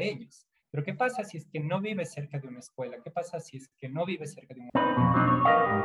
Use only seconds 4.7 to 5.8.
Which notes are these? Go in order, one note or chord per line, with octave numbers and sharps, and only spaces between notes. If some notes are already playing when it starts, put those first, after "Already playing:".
C4 D#4 B4
F2 B2
F#3 C4 D4 D#4
C#5
A#4 B4 D5 D#5 F5
G#2 G4